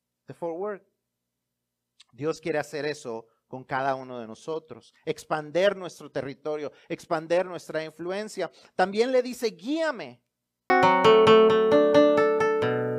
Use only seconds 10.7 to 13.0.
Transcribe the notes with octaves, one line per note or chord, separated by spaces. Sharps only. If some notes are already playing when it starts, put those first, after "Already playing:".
Already playing: C4 F#4
F#3
A3
A3
A3
D4
D4
A4
A4
B2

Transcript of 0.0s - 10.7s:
de Fort Worth. Dios quiere hacer eso con cada uno de nosotros, expander nuestro territorio, expander nuestra influencia. También le dice, guíame.